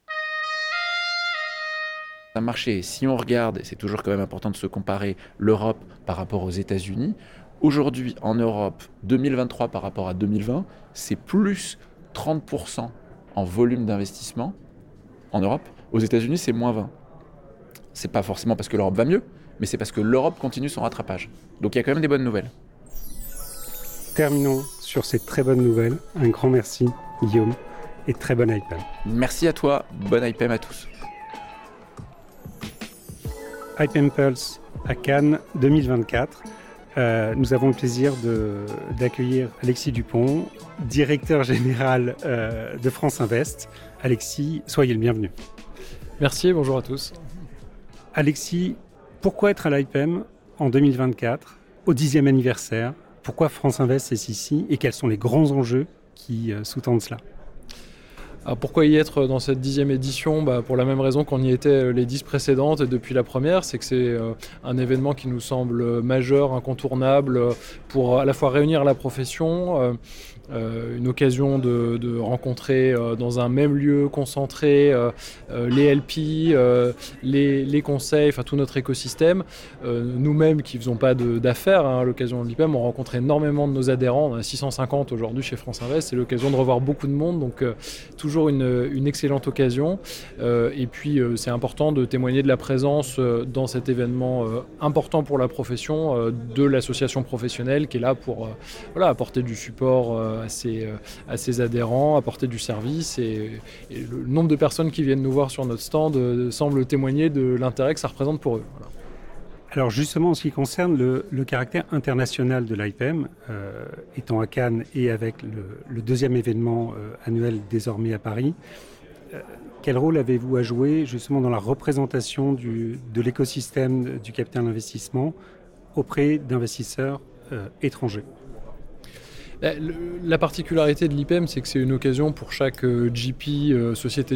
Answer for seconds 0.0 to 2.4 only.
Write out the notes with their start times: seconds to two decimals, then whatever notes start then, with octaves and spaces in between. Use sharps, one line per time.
0.09 D#5
0.41 D#5
0.72 F5
1.34 D#5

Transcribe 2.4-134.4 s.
un marché, si on regarde, et c'est toujours quand même important de se comparer l'Europe par rapport aux États-Unis, aujourd'hui en Europe, 2023 par rapport à 2020, c'est plus 30% en volume d'investissement en Europe. Aux États-Unis, c'est moins 20. C'est pas forcément parce que l'Europe va mieux, mais c'est parce que l'Europe continue son rattrapage. Donc il y a quand même des bonnes nouvelles. Terminons sur ces très bonnes nouvelles. Un grand merci, Guillaume et très bonne IPM. Merci à toi, bonne IPM à tous. IPM Pulse à Cannes 2024. Euh, nous avons le plaisir d'accueillir Alexis Dupont, directeur général euh, de France Invest. Alexis, soyez le bienvenu. Merci, bonjour à tous. Alexis, pourquoi être à l'IPM en 2024, au dixième anniversaire? Pourquoi France Invest est ici et quels sont les grands enjeux qui euh, sous-tendent cela? Ah, pourquoi y être dans cette dixième édition bah, Pour la même raison qu'on y était euh, les dix précédentes et depuis la première, c'est que c'est euh, un événement qui nous semble majeur, incontournable, pour à la fois réunir la profession, euh, une occasion de, rencontrer euh, dans un même lieu concentré euh, les LP, les, conseils, enfin tout notre écosystème. Nous-mêmes qui ne faisons pas d'affaires hein, à l'occasion de l'IPM, on rencontre énormément de nos adhérents. On a 650 aujourd'hui chez France Invest. C'est l'occasion de revoir beaucoup de monde, donc toujours une, excellente occasion. et puis c'est important de témoigner de la présence dans cet événement important pour la profession de l'association professionnelle qui est là pour apporter du support à ses, euh, adhérents, apporter du service. Et, le nombre de personnes qui viennent nous voir sur notre stand euh, semble témoigner de l'intérêt que ça représente pour eux. Alors justement, en ce qui concerne le, caractère international de l'IPM, euh, étant à Cannes et avec le, deuxième événement annuel désormais à Paris, quel rôle avez-vous à jouer justement dans la représentation de l'écosystème du capital investissement auprès d'investisseurs étrangers? La particularité de l'IPM, c'est que c'est une occasion pour chaque euh, GP, euh, société